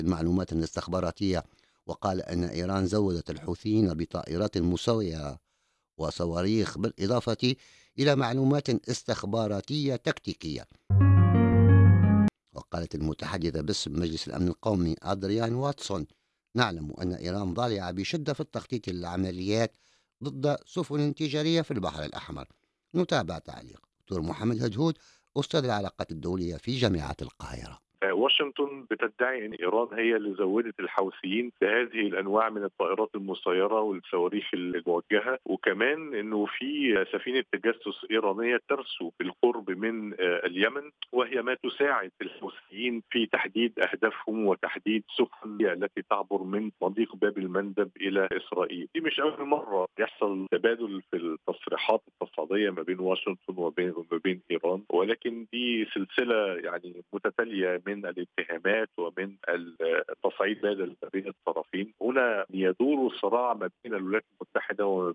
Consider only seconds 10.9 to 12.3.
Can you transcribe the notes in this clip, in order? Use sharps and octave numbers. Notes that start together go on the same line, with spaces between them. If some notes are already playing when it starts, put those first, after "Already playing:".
Already playing: G2
C#4
F3
A#3
G2
C#4
F3
G#3